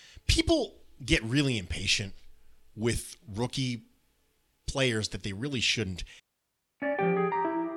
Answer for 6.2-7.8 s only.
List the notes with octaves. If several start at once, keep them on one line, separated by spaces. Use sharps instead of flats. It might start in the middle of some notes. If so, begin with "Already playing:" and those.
C#4 D5
F3 G3 G4 G5
G#4
G4 A#5
E4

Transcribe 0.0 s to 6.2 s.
People get really impatient with rookie players that they really shouldn't.